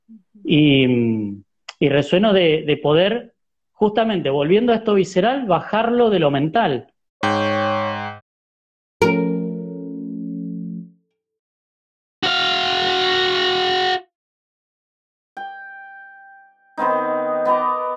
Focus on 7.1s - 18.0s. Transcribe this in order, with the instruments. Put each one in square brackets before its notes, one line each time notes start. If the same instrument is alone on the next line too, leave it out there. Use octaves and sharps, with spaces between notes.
[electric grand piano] G#2 G5 G6 [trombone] C#5
[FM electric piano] F3 A3 C#4 [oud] A#4
[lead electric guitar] F#4 F5
[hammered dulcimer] G5
D#3 B3 C4 D#4
B3 D#5 A#5 D6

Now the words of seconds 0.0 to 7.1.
Y, resueno de, poder, justamente volviendo a esto visceral, bajarlo de lo mental.